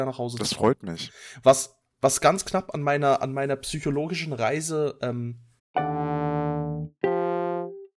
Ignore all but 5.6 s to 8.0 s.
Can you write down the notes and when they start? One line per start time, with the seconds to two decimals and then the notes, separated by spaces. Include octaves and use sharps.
5.77 D#2 D3 D5 F#5
7.04 F3 G4